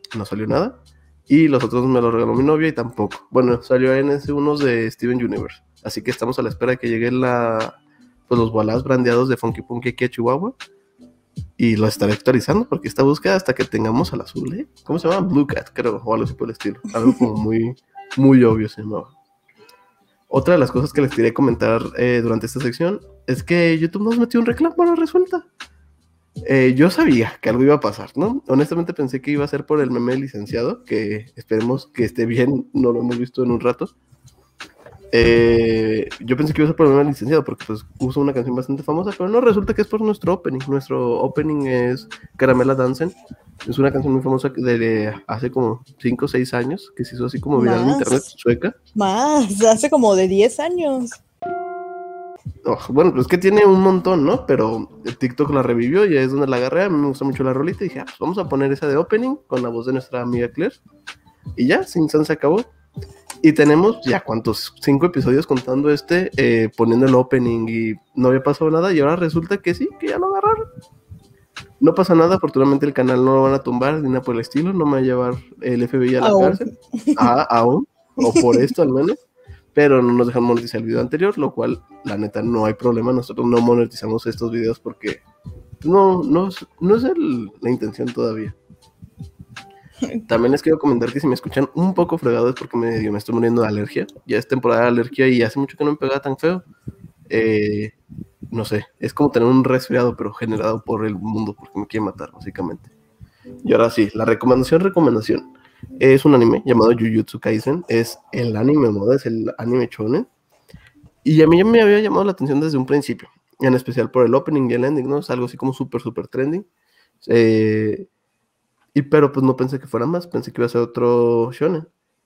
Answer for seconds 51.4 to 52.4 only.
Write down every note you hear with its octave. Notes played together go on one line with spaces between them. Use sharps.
F4 F#4 F5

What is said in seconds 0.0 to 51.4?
no salió nada. Y los otros me los regaló mi novia y tampoco. Bueno, salió en ese unos de Steven Universe. Así que estamos a la espera de que lleguen la, pues los bolas brandeados de Funky Punky aquí a Chihuahua. Y lo estaré actualizando porque esta búsqueda hasta que tengamos al azul, ¿eh? ¿Cómo se llama? Blue Cat, creo, o algo así por el estilo. Algo como muy, muy obvio se llamaba. Otra de las cosas que les quería comentar eh, durante esta sección es que YouTube nos metió un reclamo, ahora resulta. Eh, yo sabía que algo iba a pasar, ¿no? Honestamente pensé que iba a ser por el meme licenciado, que esperemos que esté bien, no lo hemos visto en un rato. Eh, yo pensé que iba a ser por el meme licenciado, porque pues usa una canción bastante famosa, pero no, resulta que es por nuestro opening. Nuestro opening es Caramela Dancen. Es una canción muy famosa de hace como 5 o 6 años, que se hizo así como viral en internet, sueca. Más, hace como de 10 años.